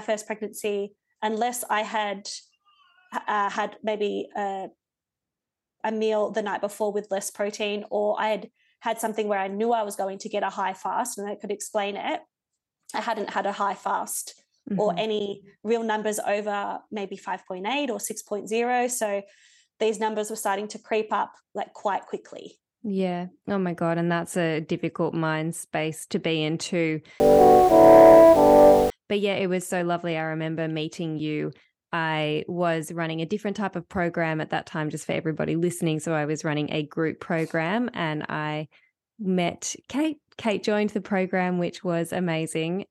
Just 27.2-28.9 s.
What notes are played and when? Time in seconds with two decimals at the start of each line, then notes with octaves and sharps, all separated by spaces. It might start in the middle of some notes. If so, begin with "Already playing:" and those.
Already playing: D3 G3 B3
27.37 F#4
27.69 D3 F#3 B3 E4
28.35 D3 G3 B3 D4